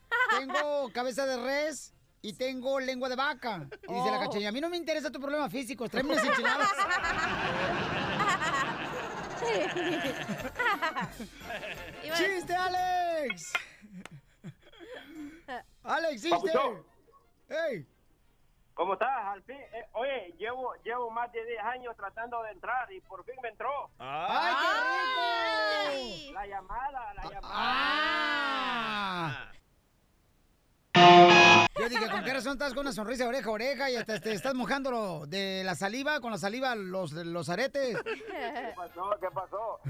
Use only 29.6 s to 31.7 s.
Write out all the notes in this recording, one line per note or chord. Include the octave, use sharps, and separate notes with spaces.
F3
A2 G#5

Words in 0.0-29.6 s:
tengo cabeza de res y tengo lengua de vaca. Y dice la Oh. cachanilla, a mí no me interesa tu problema físico, tráeme unas enchiladas. ¡Chiste, Alex! ¡Alex, chiste! ¡Ey! ¿Cómo estás? Al fin, eh, oye, llevo, llevo más de 10 años tratando de entrar y por fin me entró. ¡Ay, qué rico! La llamada, la llamada. ¡Ah!